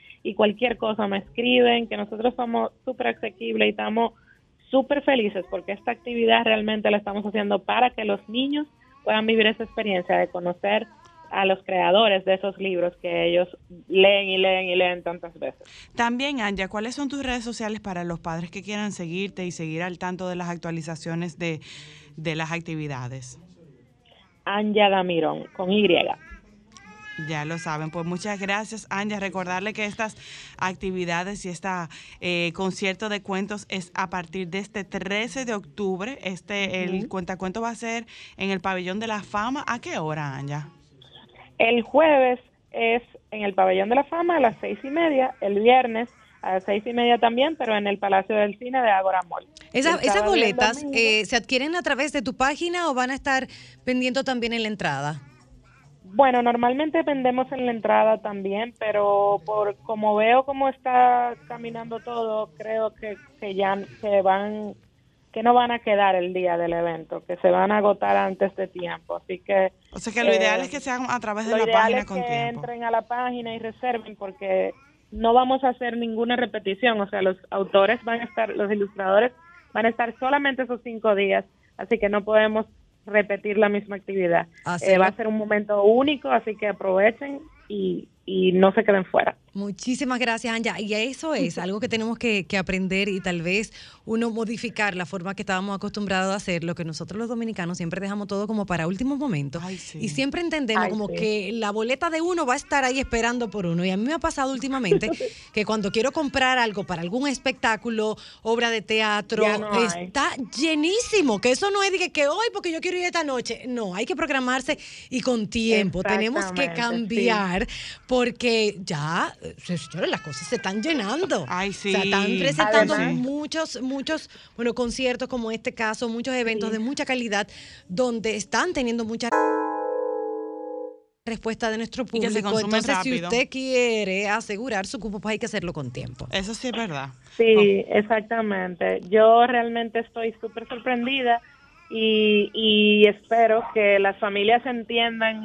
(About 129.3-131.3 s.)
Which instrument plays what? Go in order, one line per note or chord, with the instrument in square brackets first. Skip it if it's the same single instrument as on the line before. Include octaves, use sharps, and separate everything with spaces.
[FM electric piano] D#4 A4 B4 C5 G#5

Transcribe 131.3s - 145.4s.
respuesta de nuestro Y que se público. Entonces, si usted quiere asegurar su cupo, pues hay que hacerlo con tiempo. Eso sí es verdad. Sí, exactamente. Yo realmente estoy súper sorprendida y, y espero que las familias entiendan